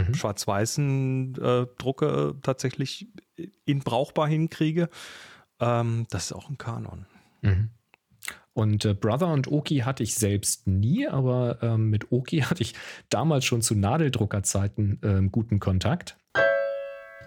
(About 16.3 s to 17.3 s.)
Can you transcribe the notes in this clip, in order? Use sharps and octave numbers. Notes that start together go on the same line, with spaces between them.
C#5 E5 G6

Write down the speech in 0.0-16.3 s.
mhm. schwarz-weißen äh, Drucke tatsächlich in brauchbar hinkriege, ähm, das ist auch ein Canon. Mhm. Und äh, Brother und Oki hatte ich selbst nie, aber ähm, mit Oki hatte ich damals schon zu Nadeldruckerzeiten äh, guten Kontakt.